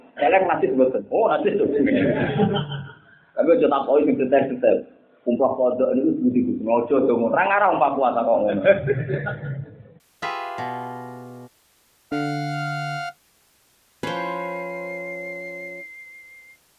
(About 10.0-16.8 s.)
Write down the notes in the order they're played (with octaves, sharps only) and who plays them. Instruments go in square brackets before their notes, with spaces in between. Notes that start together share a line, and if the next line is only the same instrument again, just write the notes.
[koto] F4 G4 G#4 B4 E5
B2
[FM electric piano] D3 [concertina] F5 F#5 F6
[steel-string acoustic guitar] F3 C#4 [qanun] B4 C5 [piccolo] C7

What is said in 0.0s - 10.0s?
elek nasib boten. Oh, nasib tuh. Tapi aja takoki sing detail-detail. Umpah kodok ini sebuti gus ngojo dong. Orang arah umpah puasa kok ngomong.